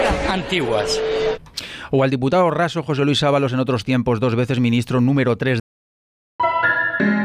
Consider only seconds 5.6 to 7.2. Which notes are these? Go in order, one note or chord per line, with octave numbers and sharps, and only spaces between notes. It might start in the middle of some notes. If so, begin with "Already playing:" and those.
E5 B5
F6 G#6 A6
G#3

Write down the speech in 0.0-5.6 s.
Antiguas. O al diputado raso José Luis Ábalos, en otros tiempos dos veces ministro número 3